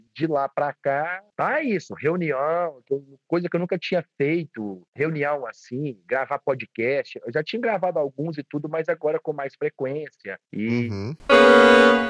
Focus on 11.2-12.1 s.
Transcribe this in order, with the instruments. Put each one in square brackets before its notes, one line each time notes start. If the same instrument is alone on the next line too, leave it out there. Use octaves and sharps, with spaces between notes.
[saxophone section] A#3 B3 C#4 G#4 B4